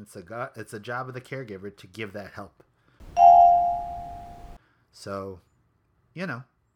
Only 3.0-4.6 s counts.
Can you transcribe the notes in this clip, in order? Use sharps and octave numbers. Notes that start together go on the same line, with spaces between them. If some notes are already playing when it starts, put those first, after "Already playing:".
F5 G5 G#5